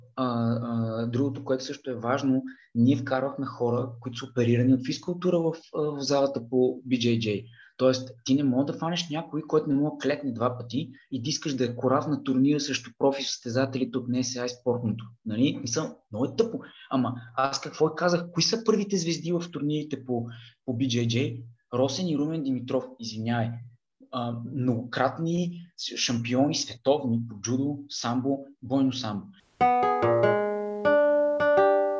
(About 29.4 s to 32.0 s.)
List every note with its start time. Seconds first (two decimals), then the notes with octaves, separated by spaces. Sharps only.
29.61 B3
29.83 G#4
30.02 A#2
30.23 G#3
30.85 D4
31.40 D4
31.57 G4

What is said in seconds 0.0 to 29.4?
а, а, другото, което също е важно, ние вкарвахме хора, които са оперирани от физкултура в, в залата по BJJ. Тоест, ти не можеш да фанеш някой, който не може да клекне два пъти и да искаш да е корав на турнира срещу профи състезателите от НСА и спортното. Нали? Мисъл, много е тъпо. Ама аз какво казах? Кои са първите звезди в турнирите по, по BJJ? Росен и Румен Димитров, извинявай а, многократни шампиони световни по джудо, самбо, бойно самбо.